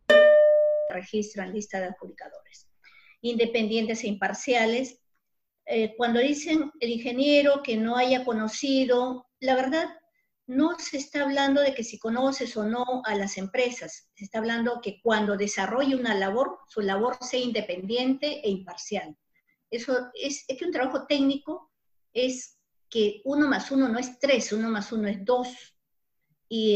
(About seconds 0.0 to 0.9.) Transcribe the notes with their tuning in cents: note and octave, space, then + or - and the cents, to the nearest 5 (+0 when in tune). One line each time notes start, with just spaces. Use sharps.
D5 +40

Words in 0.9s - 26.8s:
registran lista de adjudicadores. Independientes e imparciales. Eh, cuando dicen el ingeniero que no haya conocido, la verdad no se está hablando de que si conoces o no a las empresas, se está hablando que cuando desarrolle una labor, su labor sea independiente e imparcial. Eso es, que un trabajo técnico es que uno más uno no es tres, uno más uno es dos, y